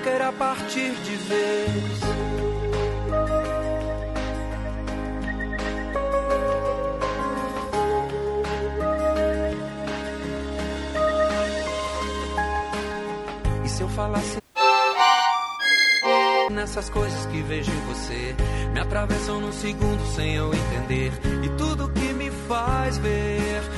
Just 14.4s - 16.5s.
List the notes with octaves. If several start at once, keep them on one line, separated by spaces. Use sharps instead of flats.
G4 C5 A5 E6
F#5 G5 A#5 C6 D6 F#6
D6
G#6 C7
A#3 G4 C5 A#5 C6